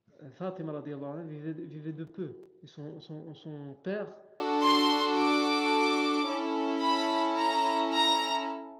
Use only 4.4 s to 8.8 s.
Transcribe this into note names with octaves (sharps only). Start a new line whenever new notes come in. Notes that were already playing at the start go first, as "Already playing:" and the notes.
Already playing: D4 F#4 A4
C6
D6
C#4 E4 A4
B5
A#5
A#5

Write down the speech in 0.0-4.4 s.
euh, Fatima anhu vivait, de peu. Son, père